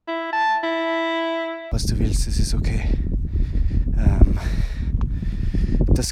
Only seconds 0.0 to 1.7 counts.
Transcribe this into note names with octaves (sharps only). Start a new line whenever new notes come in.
E4
A5
E4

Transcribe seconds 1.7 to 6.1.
was du willst, es ist okay. Ähm, das